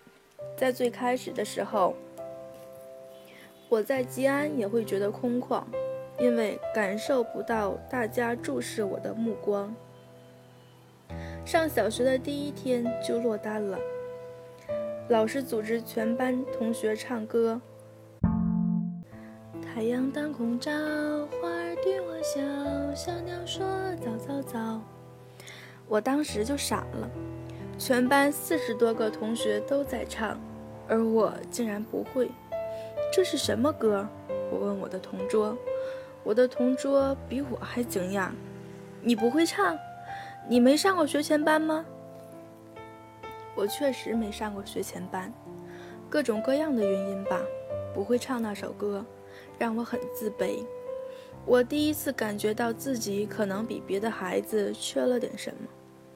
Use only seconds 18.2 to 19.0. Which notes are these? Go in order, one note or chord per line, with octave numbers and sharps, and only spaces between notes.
F3 A3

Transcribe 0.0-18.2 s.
在最开始的时候，我在吉安也会觉得空旷，因为感受不到大家注视我的目光。上小学的第一天就落单了，老师组织全班同学唱歌